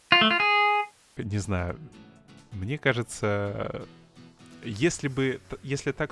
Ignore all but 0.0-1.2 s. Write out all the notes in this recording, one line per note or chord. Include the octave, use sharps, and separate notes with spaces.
F4
A3
F4
G#4